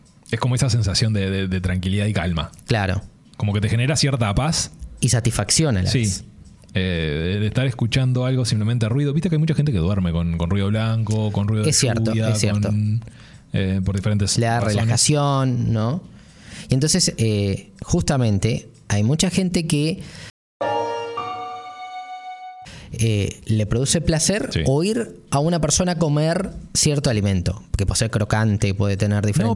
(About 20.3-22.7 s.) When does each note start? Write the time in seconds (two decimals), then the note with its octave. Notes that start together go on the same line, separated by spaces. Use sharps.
20.61 A#4 D5 G#5 A#5 F6
21.17 F#5 D6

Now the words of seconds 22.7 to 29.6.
eh, le produce placer Sí. oír a una persona comer cierto alimento, que puede ser crocante, puede tener diferentes No,